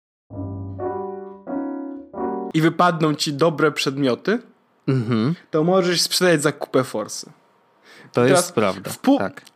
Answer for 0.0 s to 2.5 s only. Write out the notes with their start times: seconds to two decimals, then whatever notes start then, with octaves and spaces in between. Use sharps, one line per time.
0.30 A1 G2
0.79 G3 D4 F#4 D5
1.47 B3 C#4 D#4 F4
2.13 G3 A#3 C#4 F#4